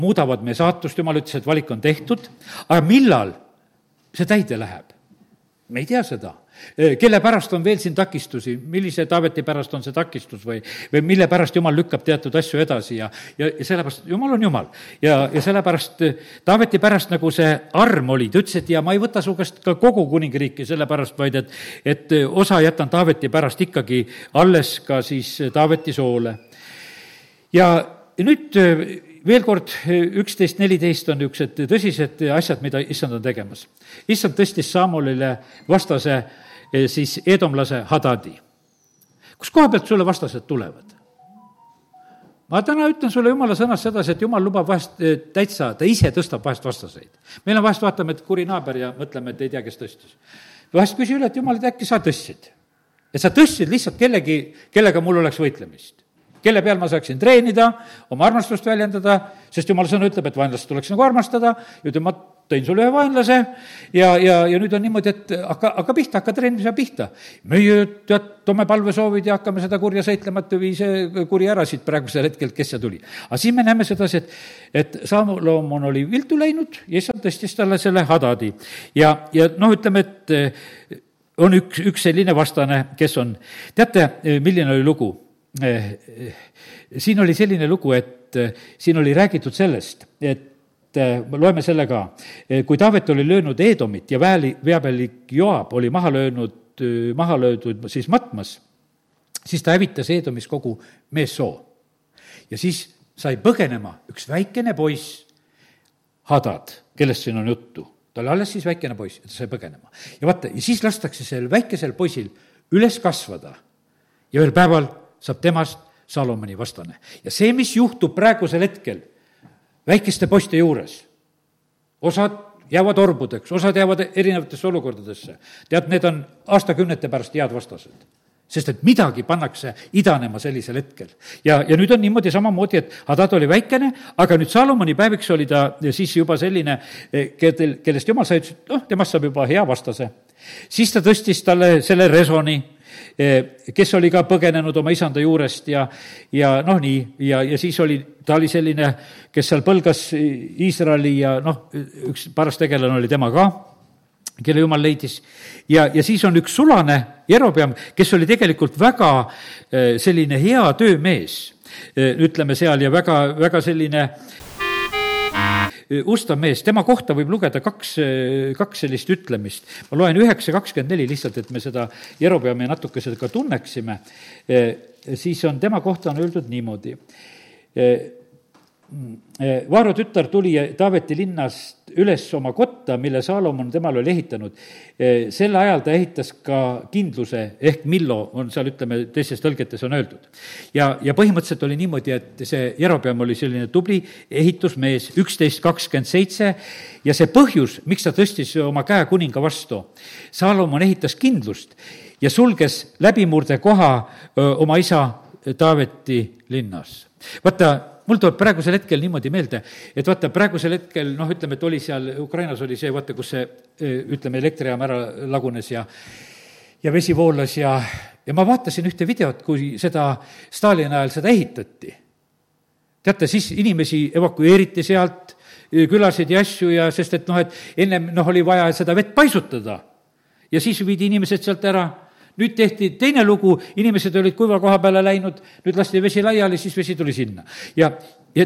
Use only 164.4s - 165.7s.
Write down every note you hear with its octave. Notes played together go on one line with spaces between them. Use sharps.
F4 G4
G#4 G5
G2 G#3 D#4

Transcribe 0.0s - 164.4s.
muudavad meie saatust, jumal ütles, et valik on tehtud, aga millal see täide läheb? me ei tea seda kelle pärast on veel siin takistusi, millise Taaveti pärast on see takistus või, või mille pärast Jumal lükkab teatud asju edasi ja, ja, ja sellepärast Jumal on Jumal. ja, ja sellepärast Taaveti pärast nagu see arm oli, ta ütles, et ja ma ei võta su käest ka kogu kuningriiki sellepärast, vaid et, et osa jätan Taaveti pärast ikkagi alles ka siis Taaveti soole. ja nüüd veel kord, üksteist, neliteist on niisugused tõsised asjad, mida issand on tegemas. issand tõstis Saamolile vastase siis edomlase Hadadi. kust koha pealt sulle vastased tulevad? ma täna ütlen sulle jumala sõnast sedasi, et jumal lubab vahest eh, täitsa, ta ise tõstab vahest vastaseid. meil on vahest, vaatame, et kuri naaber ja mõtleme, et ei tea, kes tõstis. vahest küsi üle, et jumal, et äkki sa tõstsid. et sa tõstsid lihtsalt kellegi, kellega mul oleks võitlemist kelle peal ma saaksin treenida, oma armastust väljendada, sest jumala sõna ütleb, et vaenlast tuleks nagu armastada, ja ütleb, ma tõin sulle ühe vaenlase ja, ja, ja nüüd on niimoodi, et hakka, hakka pihta, hakka treenimise pihta. meie tead, toome palvesoovid ja hakkame seda kurja sõitlemat või see kuri ära siit praegusel hetkel, kes see tuli. aga siin me näeme sedasi, et, et Salomon oli viltu läinud ja issand tõstis talle selle Hadadi. ja, ja noh, ütleme, et on üks, üks selline vastane, kes on, teate, milline oli lugu? Eh, eh, siin oli selline lugu, et eh, siin oli räägitud sellest, et loeme selle ka, kui Taavet oli löönud Eedomit ja väeli, veapealik Joab oli maha löönud, maha löödud siis matmas, siis ta hävitas Eedomis kogu meessoo. ja siis sai põgenema üks väikene poiss, Hadad, kellest siin on juttu. ta oli alles siis väikene poiss ja ta sai põgenema. ja vaata, ja siis lastakse sellel väikesel poisil üles kasvada ja ühel päeval saab temast Salomoni vastane. ja see, mis juhtub praegusel hetkel väikeste poiste juures, osad jäävad orbudeks, osad jäävad erinevatesse olukordadesse. tead, need on aastakümnete pärast head vastased sest et midagi pannakse idanema sellisel hetkel. ja, ja nüüd on niimoodi samamoodi, et Hadad oli väikene, aga nüüd Salomoni päeviks oli ta siis juba selline, kel, kellest jumal sai, ütles, et noh, temast saab juba hea vastase. siis ta tõstis talle selle resoni kes oli ka põgenenud oma isanda juurest ja, ja noh, nii, ja, ja siis oli, ta oli selline, kes seal põlgas Iisraeli ja noh, üks paras tegelane oli tema ka, kelle jumal leidis. ja, ja siis on üks sulane, Jerobeam, kes oli tegelikult väga eh, selline hea töömees eh, ütleme seal ja väga, väga selline